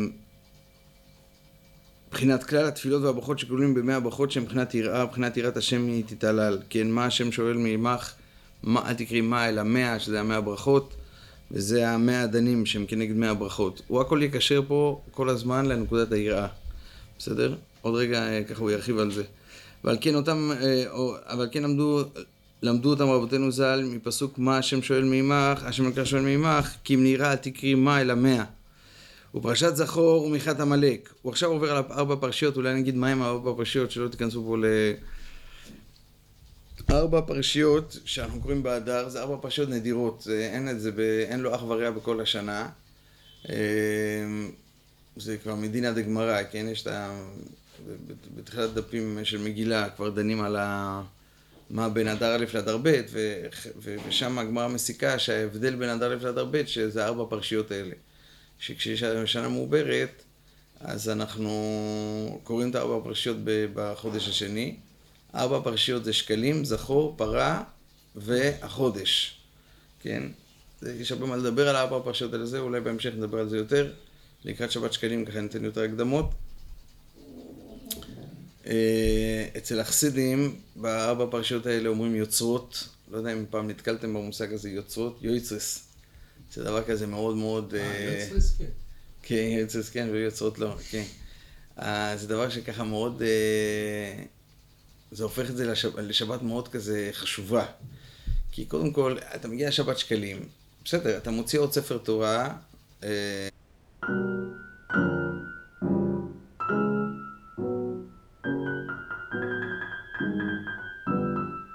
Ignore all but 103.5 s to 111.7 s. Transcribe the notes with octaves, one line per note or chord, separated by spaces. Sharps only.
F6
B2 G3 A#3 F#6
F#6
F2 D3 F3 A#3 C#4 F6
F2 C#3 E3 G3
E6
C#3 E3 G#3 F6
A2 F#3 B3
C#3 F#3 A#3 C#4 G6
F#6
F6
F6
A2 F#3 B3 G6
G#6
G6
G#6
G6
G#6
G6
G#6
G2 D#3 G#3 G6
G#6
G6
G6
F#6
F2 D3 G3 B3 E6
E6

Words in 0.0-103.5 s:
מבחינת כלל התפילות והברכות שכלולים במאה הברכות שהן מבחינת יראה, מבחינת יראת השם היא תתעלל, כן, מה השם שואל מעמך, אל תקראי מה אלא מאה, שזה המאה ברכות. וזה המאה הדנים שהם כנגד מאה הברכות. הוא הכל יקשר פה כל הזמן לנקודת היראה, בסדר? עוד רגע אה, ככה הוא ירחיב על זה. ועל כן אותם, אה, אבל כן למדו, למדו אותם רבותינו ז"ל מפסוק מה השם שואל מעמך, השם לקרא שואל מעמך, כי אם נראה תקרי מה אלא מאה. ופרשת זכור ומיכת עמלק. הוא עכשיו עובר על ארבע פרשיות, אולי נגיד מהם ארבע פרשיות שלא תיכנסו פה ל... ארבע פרשיות שאנחנו קוראים באדר, זה ארבע פרשיות נדירות, אין, את זה ב, אין לו אח ורע בכל השנה. אמ, זה כבר מדינה דגמרא, כן? יש את ה... בתחילת דפים של מגילה כבר דנים על ה... מה בין אדר א' לאדר ב', ו... ושם הגמרא מסיקה שההבדל בין אדר א' לאדר ב', שזה ארבע פרשיות האלה. שכשיש שנה מעוברת, אז אנחנו קוראים את הארבע פרשיות בחודש השני. ארבע פרשיות זה שקלים, זכור, פרה והחודש, כן? יש הרבה מה לדבר על ארבע פרשיות על זה, אולי בהמשך נדבר על זה יותר. לקראת שבת שקלים ככה ניתן יותר הקדמות. אה, אצל החסידים, בארבע פרשיות האלה אומרים יוצרות, לא יודע אם פעם נתקלתם במושג הזה, יוצרות, יויצרס. זה דבר כזה מאוד מאוד... אה, אה, יוצרס כן. כן, יוצרס כן, ויוצרות לא, כן. זה דבר שככה מאוד... זה הופך את זה לשבת, לשבת מאוד כזה חשובה. כי קודם כל, אתה מגיע לשבת שקלים, בסדר, אתה מוציא עוד ספר תורה אה,